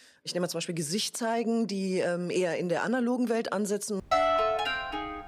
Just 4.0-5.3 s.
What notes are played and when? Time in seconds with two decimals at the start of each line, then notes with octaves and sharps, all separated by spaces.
4.11 D4 E5 F#5
4.38 F4 A4
4.59 G#5
4.65 C4 F5 G5
4.92 D#4 G#4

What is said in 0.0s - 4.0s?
ich nehme mal zum Beispiel Gesicht zeigen, die ähm, eher in der analogen Welt ansetzen